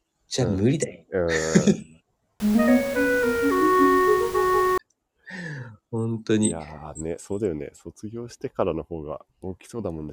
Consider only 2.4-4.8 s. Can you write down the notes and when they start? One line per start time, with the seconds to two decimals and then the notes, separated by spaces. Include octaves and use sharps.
2.41 G#3
2.55 A#3 D#5
2.68 B3 C#5
2.95 C#4 B4
3.23 B3 A#4
3.42 C#4
3.51 F#4
3.60 D#4
3.79 C#4
4.06 G#4
4.20 A#4
4.34 F#4 G#4
4.52 G#4